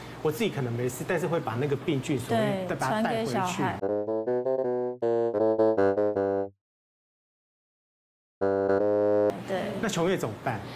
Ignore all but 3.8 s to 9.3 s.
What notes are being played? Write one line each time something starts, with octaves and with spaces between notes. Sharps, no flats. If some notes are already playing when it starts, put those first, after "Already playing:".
G2
G#2
A2
B2
C3
C3
B2
A#2
G#2
A2
A2
G2
G#2
G2
G2
G2
G#2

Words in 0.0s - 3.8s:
我自己可能没事，但是会把那个病菌所以再把它带回去。